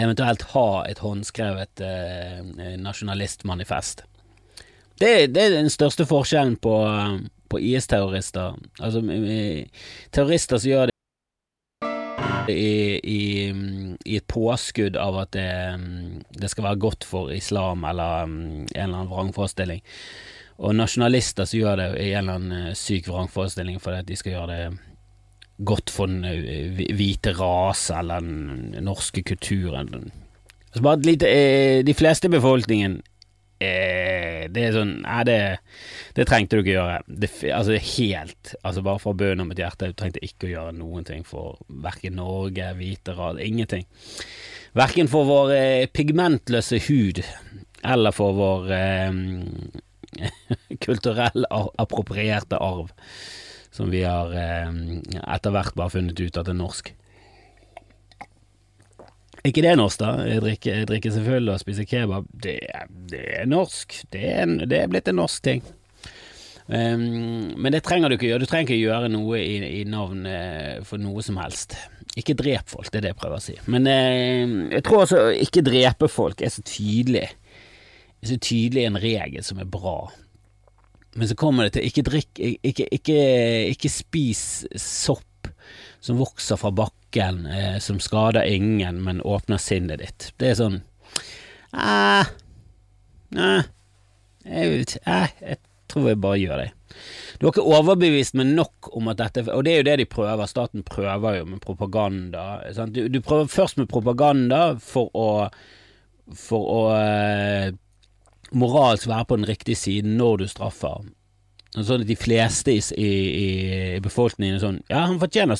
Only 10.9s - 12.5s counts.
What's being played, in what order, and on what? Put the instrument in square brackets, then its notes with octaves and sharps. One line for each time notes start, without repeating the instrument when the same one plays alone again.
[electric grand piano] A#3 E5 [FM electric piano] D4 D6 B6
[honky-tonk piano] C#2 G2 [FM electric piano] B2 D3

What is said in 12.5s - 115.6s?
det i, i, i et påskudd av at det, det skal være godt for islam eller mm, en eller annen vrangforestilling. Og nasjonalister som gjør det i en eller annen eh, syk vrangforestilling fordi at de skal gjøre det godt for den eh, hvite rase eller den norske kulturen. Så bare et lite, eh, de fleste i befolkningen eh, Det er sånn Nei, det, det trengte du ikke gjøre. Det, altså helt Altså Bare fra bønnen om et hjerte, du trengte ikke å gjøre noen ting for verken Norge, hvite rad, ingenting. Verken for vår pigmentløse hud eller for vår eh, kulturell approprierte arv, som vi har eh, etter hvert bare funnet ut at er norsk. Ikke det norsk, da? Jeg drikker, jeg drikker seg full og spiser kebab. Det, er- det er norsk. Det er, det er blitt en norsk ting. Um, men det trenger du ikke gjøre. Du trenger ikke gjøre noe i, i navn eh, for noe som helst. Ikke drep folk, det er det jeg prøver å si. Men eh, jeg tror også ikke drepe folk er så tydelig Det er så tydelig en regel som er bra. Men så kommer det til ikke drikk Ikke, ikke, ikke spis sopp som vokser fra bakken, eh, som skader ingen, men åpner sinnet ditt. Det er sånn eh, eh, jeg, eh, jeg tror jeg bare gjør det. Du har ikke overbevist meg nok om at dette Og det er jo det de prøver. Staten prøver jo med propaganda. Du, du prøver først med propaganda for å For å eh, moralsk være på den riktige siden når du straffer. Sånn at de fleste i, i, i befolkningen er sånn Ja, han fortjener